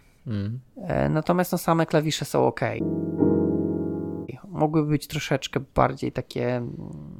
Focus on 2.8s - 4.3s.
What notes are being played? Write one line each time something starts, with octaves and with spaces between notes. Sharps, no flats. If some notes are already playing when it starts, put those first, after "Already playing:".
Already playing: F#2 E3 G#3 D#4 A#4
F#2 E3 G#3 D#4 A#4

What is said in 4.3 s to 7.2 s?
Mogłyby być troszeczkę bardziej takie.